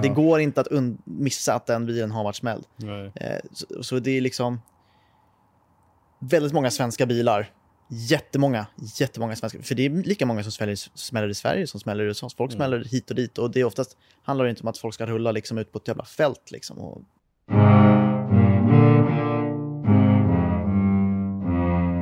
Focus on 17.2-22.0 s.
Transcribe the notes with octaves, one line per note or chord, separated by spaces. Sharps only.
G#2 C3
G2 A#2
A#2 D3
A#2 D3
G#2 C3
F2 G#2
G2
F2